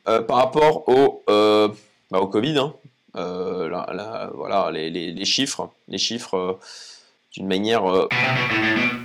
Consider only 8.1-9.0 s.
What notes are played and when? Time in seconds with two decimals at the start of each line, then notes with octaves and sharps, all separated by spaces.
8.12 B2
8.24 C3
8.36 B2
8.51 A2
8.63 A2
8.77 B2